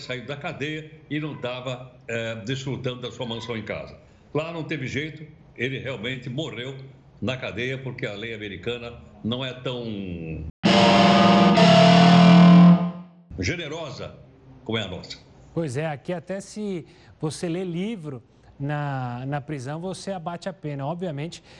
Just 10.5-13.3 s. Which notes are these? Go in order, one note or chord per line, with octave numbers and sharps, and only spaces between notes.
G3 E4 F4 D5 F5
F3 A4 E5 F5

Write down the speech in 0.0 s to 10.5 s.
saído da cadeia e não estava é, desfrutando da sua mansão em casa. Lá não teve jeito, ele realmente morreu na cadeia porque a lei americana não é tão